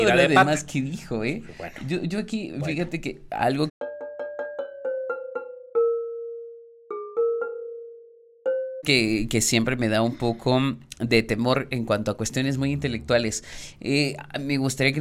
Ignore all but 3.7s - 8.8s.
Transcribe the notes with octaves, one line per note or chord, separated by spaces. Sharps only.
D5
D5
D5
D5
C#5
C5
B4
B4
A#4
G#4
A#4
B4
C5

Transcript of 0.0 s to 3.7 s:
lo demás que dijo, ¿eh? yo, yo aquí, fíjate que algo